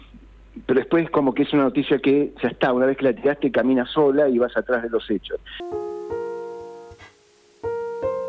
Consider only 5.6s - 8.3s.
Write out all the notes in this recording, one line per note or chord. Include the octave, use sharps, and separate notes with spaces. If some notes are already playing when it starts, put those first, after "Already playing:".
Already playing: F4
G#4
A#4
A#4
C5